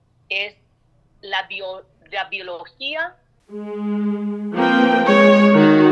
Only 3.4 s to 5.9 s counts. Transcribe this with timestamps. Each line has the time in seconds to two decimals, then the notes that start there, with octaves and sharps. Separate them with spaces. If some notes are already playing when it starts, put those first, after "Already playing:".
3.52 G#3
4.55 F3 A#3 C4 B4 G5
5.04 G#3 C#5
5.53 D#3 F#4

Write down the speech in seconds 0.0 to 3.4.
es la, bio- la biología